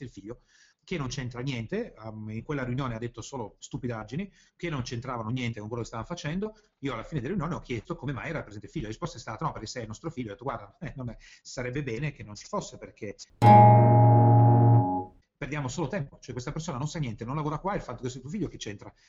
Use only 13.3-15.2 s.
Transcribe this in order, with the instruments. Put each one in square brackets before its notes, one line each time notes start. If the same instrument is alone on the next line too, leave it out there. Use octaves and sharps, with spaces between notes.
[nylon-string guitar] F#2 G#3 [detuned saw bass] A#2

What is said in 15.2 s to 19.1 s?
perdiamo solo tempo, cioè questa persona non sa niente, non lavora qua, il fatto che sia tuo figlio che c'entra